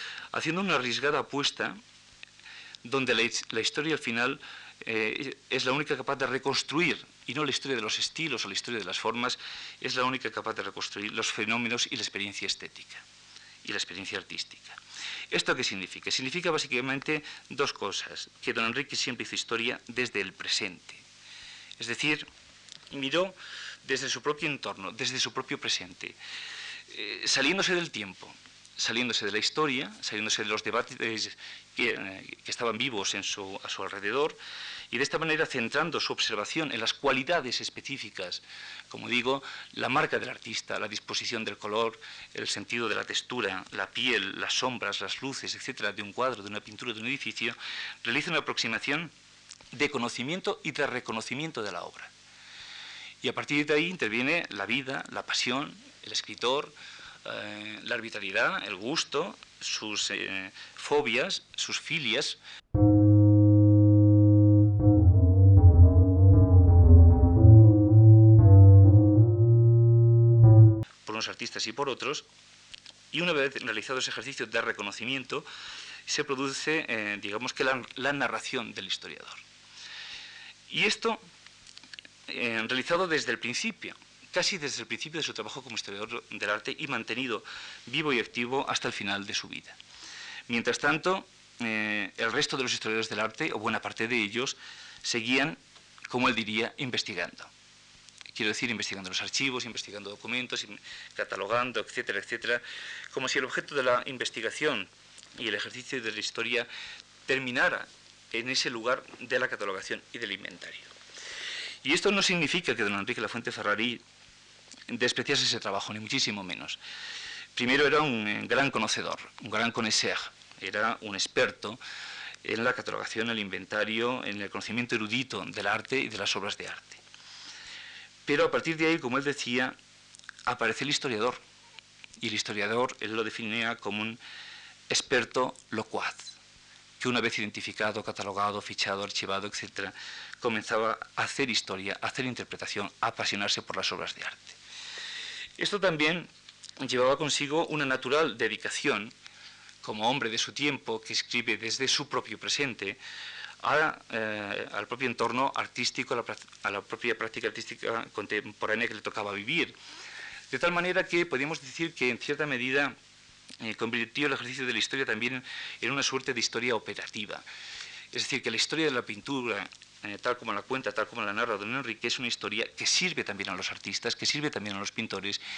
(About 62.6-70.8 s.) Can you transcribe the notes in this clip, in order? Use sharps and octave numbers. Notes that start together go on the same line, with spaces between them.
G#2
G#2
F2
F#2
G2
F2
F2
F#2
G2
F#2
G2
F#2
F2
F2
E2
F2
F2
F2
A2
G#2
A2
G2
A2
G#2
A#2
A2